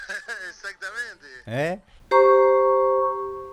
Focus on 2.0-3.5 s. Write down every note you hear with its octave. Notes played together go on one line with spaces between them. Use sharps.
G4 C5 A#5 C#6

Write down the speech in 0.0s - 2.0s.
Exactamente. ¿Eh?